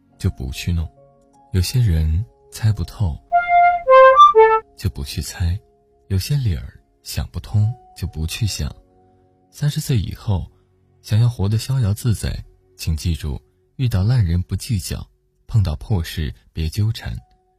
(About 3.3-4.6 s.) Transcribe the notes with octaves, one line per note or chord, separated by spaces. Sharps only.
F5
C5
D6
A4